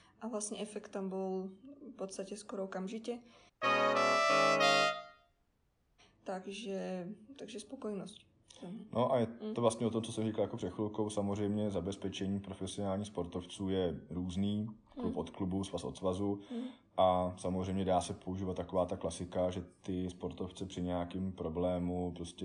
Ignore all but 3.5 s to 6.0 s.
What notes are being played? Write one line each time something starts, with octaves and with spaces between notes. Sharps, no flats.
B2 G#3 C#4 C#5 D#5
D5 E5
D#3 G#3 C#4
D#5 F5